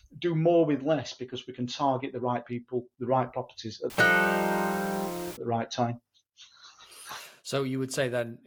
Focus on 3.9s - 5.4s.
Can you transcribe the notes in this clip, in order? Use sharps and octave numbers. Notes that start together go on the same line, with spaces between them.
F3 G3 D#4 A4 F#6